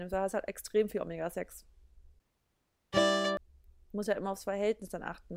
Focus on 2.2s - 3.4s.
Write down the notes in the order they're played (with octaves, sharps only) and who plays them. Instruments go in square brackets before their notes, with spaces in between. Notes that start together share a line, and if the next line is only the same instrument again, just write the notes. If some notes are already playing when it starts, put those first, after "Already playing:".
[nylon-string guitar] G3 E4 [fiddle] D5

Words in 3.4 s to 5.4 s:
Muss ja immer aufs Verhältnis dann achten